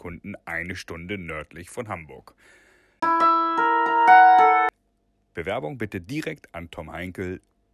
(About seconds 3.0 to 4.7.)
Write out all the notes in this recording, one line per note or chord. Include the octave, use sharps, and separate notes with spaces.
E4
E5
A#4
A#5
F#5
A4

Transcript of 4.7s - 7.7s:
Bewerbung bitte direkt an Tom Heinkel